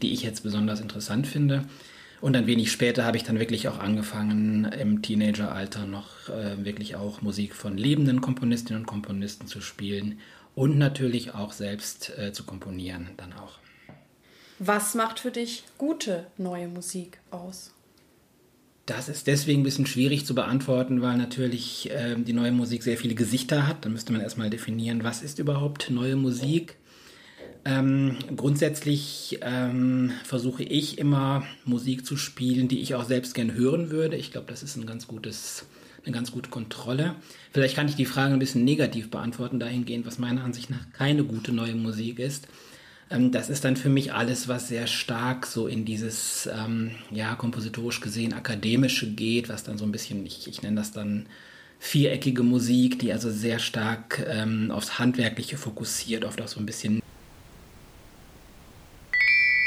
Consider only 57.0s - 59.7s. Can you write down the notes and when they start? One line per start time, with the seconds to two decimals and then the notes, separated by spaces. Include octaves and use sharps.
59.13 B6
59.21 C#7
59.28 D7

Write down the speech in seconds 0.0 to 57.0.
die ich jetzt besonders interessant finde. Und ein wenig später habe ich dann wirklich auch angefangen, im Teenageralter noch äh, wirklich auch Musik von lebenden Komponistinnen und Komponisten zu spielen und natürlich auch selbst äh, zu komponieren dann auch. Was macht für dich gute neue Musik aus? Das ist deswegen ein bisschen schwierig zu beantworten, weil natürlich äh, die neue Musik sehr viele Gesichter hat. Da müsste man erstmal definieren, was ist überhaupt neue Musik. Ähm, grundsätzlich ähm, versuche ich immer Musik zu spielen, die ich auch selbst gern hören würde. Ich glaube, das ist ein ganz gutes, eine ganz gute Kontrolle. Vielleicht kann ich die Frage ein bisschen negativ beantworten, dahingehend, was meiner Ansicht nach keine gute neue Musik ist. Ähm, das ist dann für mich alles, was sehr stark so in dieses, ähm, ja, kompositorisch gesehen akademische geht, was dann so ein bisschen, ich, ich nenne das dann viereckige Musik, die also sehr stark ähm, aufs Handwerkliche fokussiert, oft auch so ein bisschen